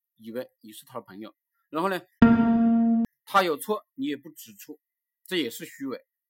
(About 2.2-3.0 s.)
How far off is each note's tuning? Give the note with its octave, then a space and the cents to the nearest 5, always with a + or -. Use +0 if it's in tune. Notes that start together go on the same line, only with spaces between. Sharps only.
A#3 -20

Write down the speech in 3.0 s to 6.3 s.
他有错你也不指出，这也是虚伪，